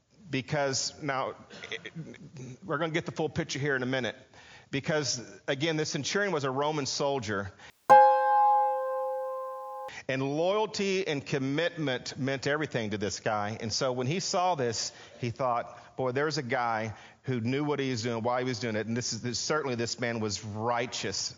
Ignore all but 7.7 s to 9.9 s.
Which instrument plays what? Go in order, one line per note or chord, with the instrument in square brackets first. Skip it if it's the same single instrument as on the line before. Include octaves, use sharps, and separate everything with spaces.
[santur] C5 G#5